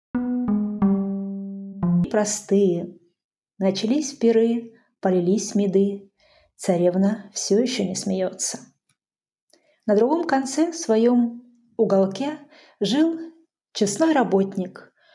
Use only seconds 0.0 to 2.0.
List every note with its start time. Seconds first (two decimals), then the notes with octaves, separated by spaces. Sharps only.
0.15 B3
0.48 G#3
0.82 G3
1.83 F3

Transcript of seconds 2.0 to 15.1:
простые. Начались пиры, полились меды. Царевна все еще не смеется. На другом конце в своем уголке жил честной работник.